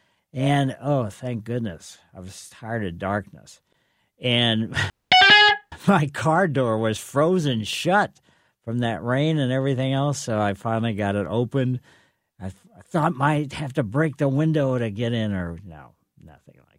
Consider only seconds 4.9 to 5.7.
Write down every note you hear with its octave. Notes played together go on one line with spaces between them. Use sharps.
F#5
G4
G#4